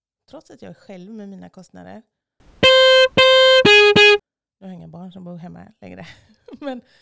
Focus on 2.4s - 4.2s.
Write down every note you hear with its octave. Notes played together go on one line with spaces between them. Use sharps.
C5
C5
G#4
G#4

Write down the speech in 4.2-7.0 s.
nu har jag inga barn som bor hemma längre, men